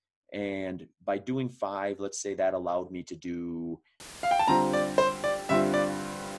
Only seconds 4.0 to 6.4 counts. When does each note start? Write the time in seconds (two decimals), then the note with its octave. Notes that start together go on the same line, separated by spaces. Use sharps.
4.23 F5
4.31 G5
4.39 A5
4.48 D3 G3 C4 F4 A#5
4.73 D5
4.98 C5
5.24 D5
5.49 G2 D3 G3 C4 F4 E5
5.74 D5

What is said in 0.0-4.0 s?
And by doing five, let's say that allowed me to do